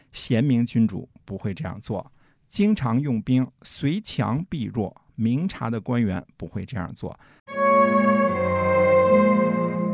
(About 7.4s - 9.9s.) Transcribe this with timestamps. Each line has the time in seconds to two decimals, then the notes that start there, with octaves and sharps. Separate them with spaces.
7.50 A#2 G#3 C#5
8.29 F#2 D#3 F#3 C5
9.07 A#2 F3 G#3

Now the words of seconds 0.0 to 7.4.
贤明君主不会这样做，经常用兵，随强必弱。明察的官员不会这样做。